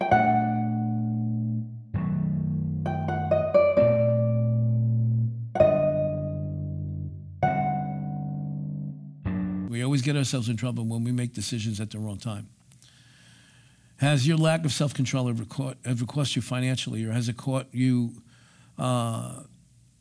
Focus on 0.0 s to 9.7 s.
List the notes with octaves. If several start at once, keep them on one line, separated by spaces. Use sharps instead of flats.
G5
A#2 A3 D4 F#5
F#2 D#3 F#3 A3
G5
F#5
D#5
D5
A#2 A3 C4 D5
F#5
F#2 D3 G3 D4 D#5
D3 G3 C4 F#5
F#2 F#3 A#3 D4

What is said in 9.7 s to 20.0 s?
We always get ourselves in trouble when we make decisions at the wrong time. Has your lack of self control ever, ever cost you financially, or has it cost you? Uh,